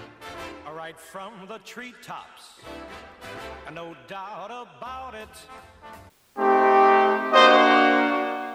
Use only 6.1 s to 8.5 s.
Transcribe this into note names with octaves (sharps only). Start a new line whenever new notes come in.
A3 C4 D#4 G4
A#3 D4 F#4 C5 D#5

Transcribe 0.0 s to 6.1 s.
right, from the treetops. No doubt about it,